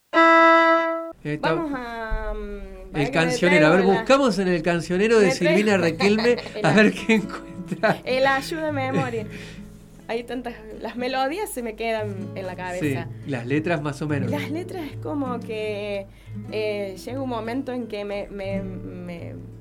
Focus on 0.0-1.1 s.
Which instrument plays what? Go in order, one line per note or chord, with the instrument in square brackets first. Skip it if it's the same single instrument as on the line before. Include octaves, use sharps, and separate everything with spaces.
[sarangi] E4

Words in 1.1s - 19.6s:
Vamos a. Mm, el cancionero. A ver, buscamos en el cancionero de Silvina Requelme a ver qué encuentra. El ayuda de memoria. Hay tantas. Las melodías se me quedan en la cabeza. Sí, las letras más o menos. Las letras es como que eh, llega un momento en que me, me, me,